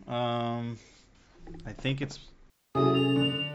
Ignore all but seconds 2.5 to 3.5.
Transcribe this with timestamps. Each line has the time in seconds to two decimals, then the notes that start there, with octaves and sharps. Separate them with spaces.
2.75 C3 F#3 C#4 E4 G#4 A4 D#6
2.94 G#4 F7
3.16 D3